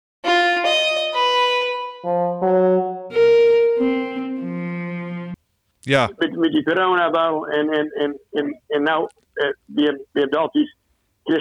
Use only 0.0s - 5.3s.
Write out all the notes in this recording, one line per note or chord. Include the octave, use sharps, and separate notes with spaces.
F4
D#5
B4
F3
F#3
A#4
C4
F3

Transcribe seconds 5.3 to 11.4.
Ja, met, met die coronabouw en, en, en, en, en nou eh, weer, weer dat is